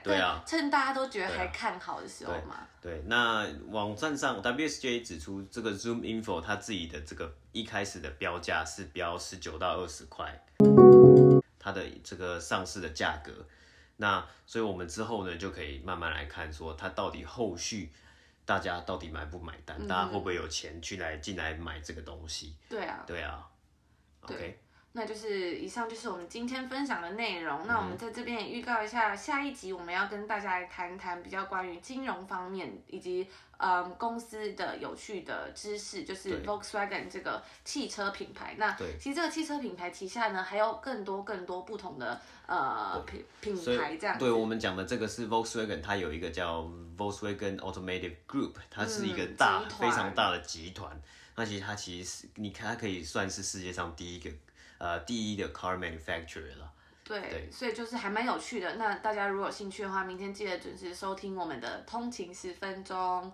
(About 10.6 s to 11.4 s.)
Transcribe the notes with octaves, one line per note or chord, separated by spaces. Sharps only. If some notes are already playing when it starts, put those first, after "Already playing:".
Already playing: C#3 G#3
B3 F#4
C#3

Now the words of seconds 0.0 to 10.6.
对啊，趁大家都觉得还看好的时候嘛。对，对那网站上 WSJ 指出，这个 Zoom Info 它自己的这个一开始的标价是标十九到二十块，